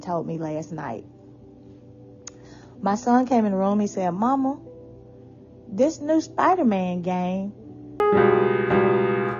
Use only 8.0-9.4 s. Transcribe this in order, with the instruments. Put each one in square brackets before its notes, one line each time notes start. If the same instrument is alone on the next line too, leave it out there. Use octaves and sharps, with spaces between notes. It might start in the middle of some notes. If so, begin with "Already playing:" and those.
Already playing: [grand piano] G#4
[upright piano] C#2 B2 G3
C#2 B2 G3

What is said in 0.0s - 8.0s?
told me last night. My son came in the room. He said, Mama, this new Spider-Man game,